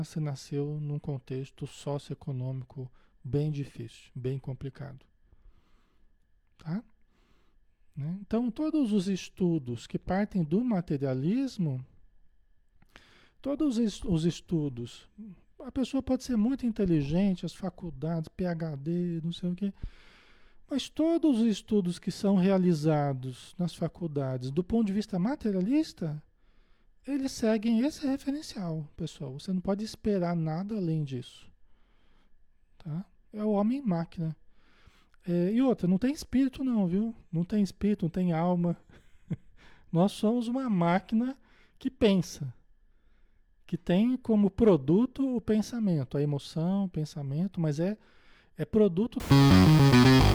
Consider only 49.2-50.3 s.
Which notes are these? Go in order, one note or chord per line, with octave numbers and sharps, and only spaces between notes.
C#3
F#2
D#3
C#3
B2
C3
G1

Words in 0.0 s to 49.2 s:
você nasceu num contexto socioeconômico bem difícil, bem complicado. Tá? Né? Então, todos os estudos que partem do materialismo, todos os estudos, a pessoa pode ser muito inteligente, as faculdades, PhD, não sei o quê, mas todos os estudos que são realizados nas faculdades do ponto de vista materialista, eles seguem esse referencial, pessoal. Você não pode esperar nada além disso. Tá? É o homem-máquina. É, e outra, não tem espírito não, viu? Não tem espírito, não tem alma. Nós somos uma máquina que pensa, que tem como produto o pensamento, a emoção, o pensamento, mas é, é produto